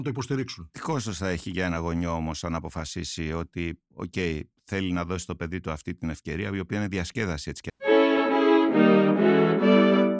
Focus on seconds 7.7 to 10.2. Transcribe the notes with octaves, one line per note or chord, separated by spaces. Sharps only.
C#4 E4 A4 C#5
C#4 E4 G#4
D#3 G3 A#3 D#4
E3 G#3 C#4 F#4 A4
G3 B3 E4 A4 D5